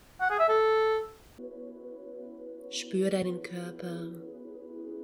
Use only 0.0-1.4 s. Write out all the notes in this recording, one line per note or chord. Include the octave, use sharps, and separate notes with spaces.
F#5
G#4
E5
A4